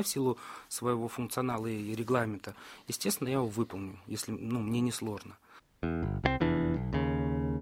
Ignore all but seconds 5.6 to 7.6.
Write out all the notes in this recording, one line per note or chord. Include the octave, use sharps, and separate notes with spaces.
E2
G1
C2 E3 C4
F1 E2 E3 D4
B1
D#2 C#3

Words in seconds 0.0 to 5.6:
в силу своего функционала и регламента, естественно, я его выполню, если ну, мне не сложно.